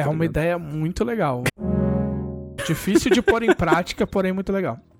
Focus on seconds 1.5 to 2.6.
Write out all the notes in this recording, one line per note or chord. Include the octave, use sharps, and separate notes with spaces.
D#2 C#3 F#3 G#3